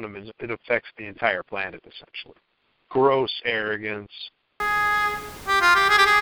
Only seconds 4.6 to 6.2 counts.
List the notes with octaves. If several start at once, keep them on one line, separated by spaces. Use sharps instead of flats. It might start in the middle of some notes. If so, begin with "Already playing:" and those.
Already playing: G#4
G4
F4
G4
G#4
G4
G#4